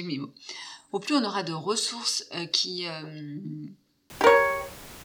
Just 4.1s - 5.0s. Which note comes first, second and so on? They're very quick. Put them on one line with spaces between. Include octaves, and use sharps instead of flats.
G4 A#4 C#5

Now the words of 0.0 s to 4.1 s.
mes mots, au plus on aura de ressources euh, qui euh,